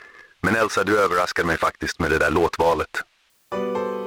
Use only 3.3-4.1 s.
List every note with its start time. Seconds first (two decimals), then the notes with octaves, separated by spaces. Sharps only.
3.52 B2 G3 B3 B4 D5
3.75 A4 C5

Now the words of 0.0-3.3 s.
Men Elsa, du överraskade mig faktiskt med det där låtvalet.